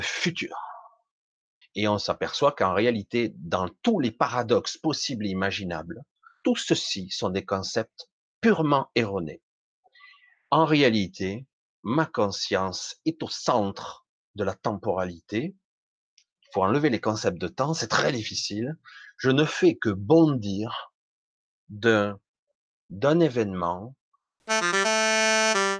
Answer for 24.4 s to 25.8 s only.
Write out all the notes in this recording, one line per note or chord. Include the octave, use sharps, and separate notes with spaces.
A3
F3
G3
A3
G3